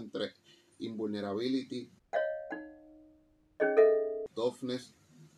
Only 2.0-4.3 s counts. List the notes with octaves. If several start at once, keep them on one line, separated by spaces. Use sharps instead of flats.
C#5 D#5 F5 F#5
D#4 F#5
C#4 D#4 G#4 C#5 D#5
A4 A#4 D#5 E5 F#5